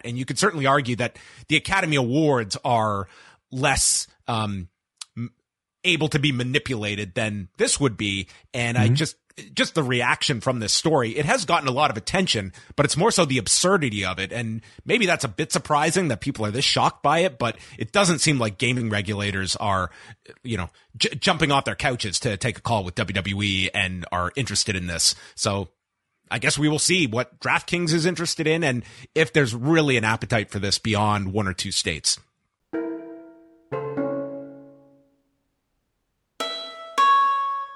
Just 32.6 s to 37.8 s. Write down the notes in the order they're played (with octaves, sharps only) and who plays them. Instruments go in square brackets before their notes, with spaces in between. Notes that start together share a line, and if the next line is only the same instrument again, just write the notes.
[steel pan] E4 A#4
C#3 A4 C5
C4 C#4 E4
[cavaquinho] E5
C#5